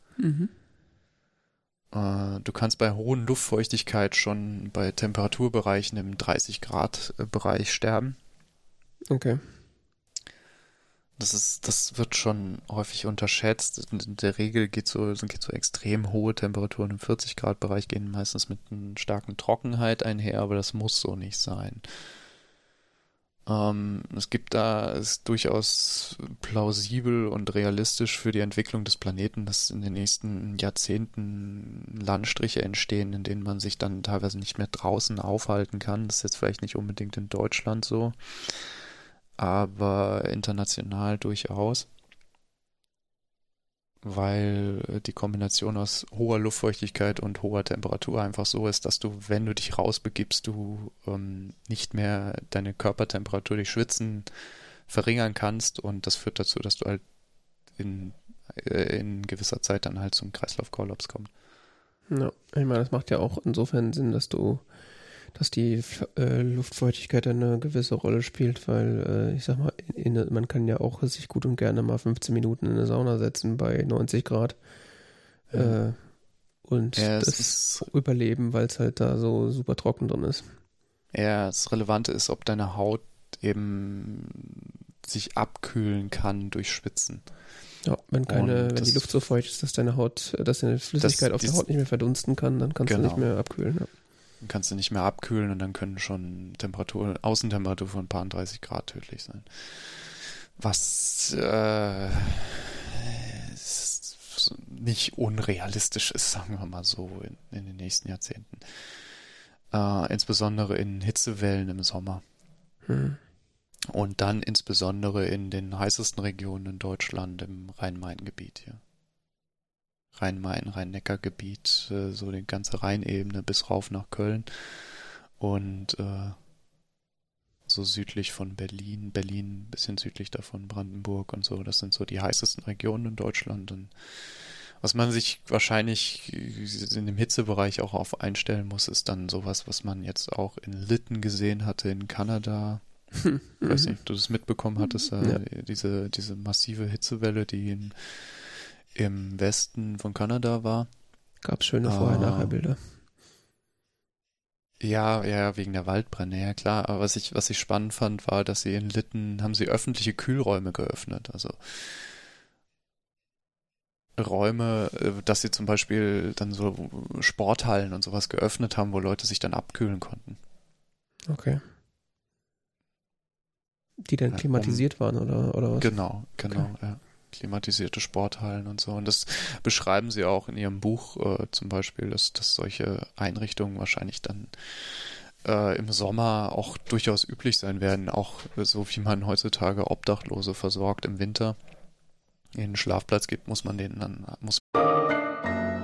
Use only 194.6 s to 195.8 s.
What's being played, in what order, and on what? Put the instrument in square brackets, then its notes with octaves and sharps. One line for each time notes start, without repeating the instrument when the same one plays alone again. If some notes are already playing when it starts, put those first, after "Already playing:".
[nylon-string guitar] D3 D#3 C#4 [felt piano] A#4 F5 [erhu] D#5 [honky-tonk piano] D6 D#6
[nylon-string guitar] D4 [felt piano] E5 F#6 C7
[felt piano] F#1 A#6 [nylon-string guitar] F2 [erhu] E5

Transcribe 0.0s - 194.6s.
Mhm. Äh, du kannst bei hohen Luftfeuchtigkeit schon bei Temperaturbereichen im 30 Grad äh, Bereich sterben. Okay. Das ist, das wird schon häufig unterschätzt. In der Regel geht so, geht so extrem hohe Temperaturen im 40 Grad Bereich gehen meistens mit einer starken Trockenheit einher, aber das muss so nicht sein. Ähm, es gibt da, ist durchaus plausibel und realistisch für die Entwicklung des Planeten, dass in den nächsten Jahrzehnten Landstriche entstehen, in denen man sich dann teilweise nicht mehr draußen aufhalten kann. Das ist jetzt vielleicht nicht unbedingt in Deutschland so, aber international durchaus weil äh, die Kombination aus hoher Luftfeuchtigkeit und hoher Temperatur einfach so ist, dass du, wenn du dich rausbegibst, du ähm, nicht mehr deine Körpertemperatur durch Schwitzen verringern kannst und das führt dazu, dass du halt in, äh, in gewisser Zeit dann halt zum Kreislaufkollaps kommst. Ja, ich meine, das macht ja auch insofern Sinn, dass du dass die äh, Luftfeuchtigkeit eine gewisse Rolle spielt, weil äh, ich sag mal, in, in, man kann ja auch sich gut und gerne mal 15 Minuten in eine Sauna setzen bei 90 Grad ja. äh, und ja, das überleben, weil es halt da so super trocken drin ist. Ja, das Relevante ist, ob deine Haut eben sich abkühlen kann durch Schwitzen. Ja, wenn keine, wenn die Luft so feucht ist, dass deine Haut, dass deine Flüssigkeit das, auf der Haut nicht mehr verdunsten kann, dann kannst genau. du nicht mehr abkühlen. Ja kannst du nicht mehr abkühlen und dann können schon Temperatur, Außentemperatur von ein paar 30 Grad tödlich sein. Was äh, nicht unrealistisch ist, sagen wir mal so, in, in den nächsten Jahrzehnten. Äh, insbesondere in Hitzewellen im Sommer. Hm. Und dann insbesondere in den heißesten Regionen in Deutschland, im Rhein-Main-Gebiet hier. Rhein-Main, Rhein-Neckar-Gebiet, äh, so die ganze Rheinebene bis rauf nach Köln und äh, so südlich von Berlin, Berlin bisschen südlich davon Brandenburg und so. Das sind so die heißesten Regionen in Deutschland und was man sich wahrscheinlich in dem Hitzebereich auch auf einstellen muss, ist dann sowas, was man jetzt auch in Litten gesehen hatte in Kanada. Ich weiß nicht, ob du das mitbekommen hattest, äh, ja. diese, diese massive Hitzewelle, die in im Westen von Kanada war. Gab es schöne Vorher-Nachher-Bilder. Ja, ja, wegen der Waldbrände, ja klar. Aber was ich, was ich spannend fand, war, dass sie in Litten haben sie öffentliche Kühlräume geöffnet. Also Räume, äh, dass sie zum Beispiel dann so Sporthallen und sowas geöffnet haben, wo Leute sich dann abkühlen konnten. Okay. Die dann klimatisiert um, waren, oder, oder was? Genau, genau, okay. ja klimatisierte Sporthallen und so. Und das beschreiben sie auch in ihrem Buch äh, zum Beispiel, dass, dass solche Einrichtungen wahrscheinlich dann äh, im Sommer auch durchaus üblich sein werden, auch so wie man heutzutage Obdachlose versorgt im Winter einen Schlafplatz gibt, muss man denen dann, muss